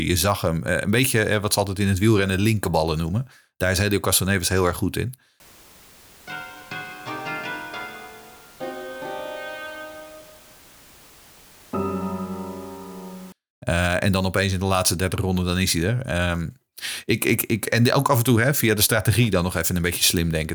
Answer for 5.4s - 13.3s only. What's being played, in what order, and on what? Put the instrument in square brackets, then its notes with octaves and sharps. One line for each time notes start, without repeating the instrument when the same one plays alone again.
[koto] A#4 C5 F#5
F#4 G#4 C5
C3 A3 D#4 G4
G#3 F4 C5 A#5
A#4 B4
A3 B3 G#4 F5
[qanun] C4 F#4 [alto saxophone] D#4
[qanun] D4 G4
[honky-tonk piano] F#2 G3 D#6 E6